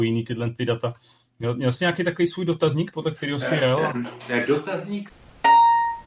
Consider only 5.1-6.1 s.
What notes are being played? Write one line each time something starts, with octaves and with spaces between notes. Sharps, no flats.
A#5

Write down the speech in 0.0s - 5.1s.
jiný tyhle ty data. Měl, měl jsi nějaký takový svůj dotazník, podle kterého jsi jel? Dotazník